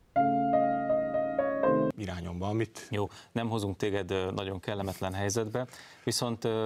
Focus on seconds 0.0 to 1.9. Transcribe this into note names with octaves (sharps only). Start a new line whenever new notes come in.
C#3 A3 F5
D#5
D#5
D#5
C#5
C3 D#3 A3 C5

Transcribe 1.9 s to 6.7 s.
irányomba. Amit... Jó, nem hozunk téged nagyon kellemetlen helyzetbe, viszont